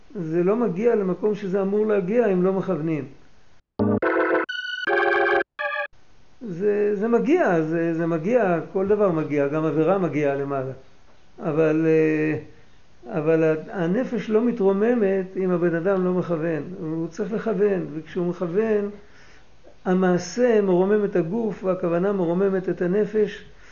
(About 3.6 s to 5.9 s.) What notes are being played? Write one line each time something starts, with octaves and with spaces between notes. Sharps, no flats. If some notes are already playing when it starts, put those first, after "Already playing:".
G#2 G#3 A#3 D4
E4 F#4 A4 B4 C5
F#6
F4 G4 G#4 C#5 G5
D5 G#5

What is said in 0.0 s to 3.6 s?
זה לא מגיע למקום שזה אמור להגיע אם לא מכוונים.